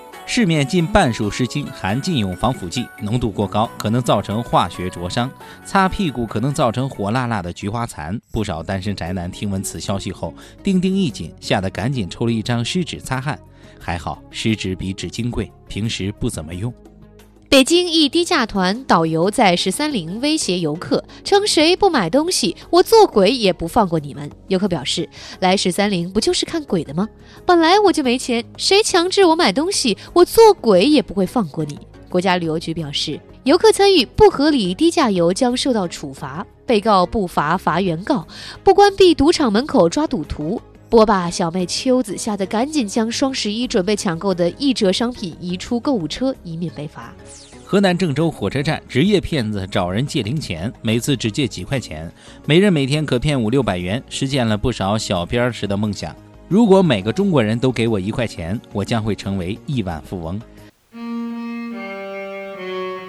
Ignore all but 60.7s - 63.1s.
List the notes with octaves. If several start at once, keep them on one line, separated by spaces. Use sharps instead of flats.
A#3
A#3
G3
F#3